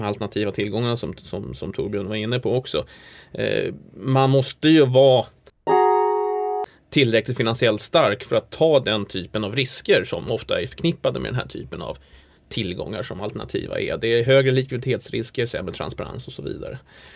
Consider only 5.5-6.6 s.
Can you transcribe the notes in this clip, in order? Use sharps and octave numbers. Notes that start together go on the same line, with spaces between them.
F#4 G#4 A#5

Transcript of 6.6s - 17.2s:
tillräckligt finansiellt stark för att ta den typen av risker som ofta är förknippade med den här typen av tillgångar som alternativa är. Det är högre likviditetsrisker, sämre transparens och så vidare.